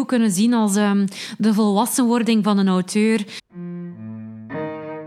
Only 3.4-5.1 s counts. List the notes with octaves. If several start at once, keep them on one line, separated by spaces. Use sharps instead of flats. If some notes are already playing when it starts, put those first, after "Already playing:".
F3
A2
D#3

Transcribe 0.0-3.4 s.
goed kunnen zien als um, de volwassenwording van een auteur